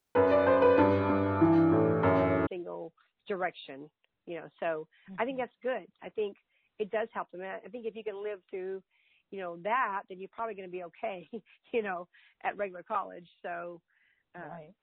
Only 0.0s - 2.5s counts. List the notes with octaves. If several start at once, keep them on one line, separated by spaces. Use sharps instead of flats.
F#2 B4
D5
F#2 C5
B4
G2 D4
G2
E3
A2
F#2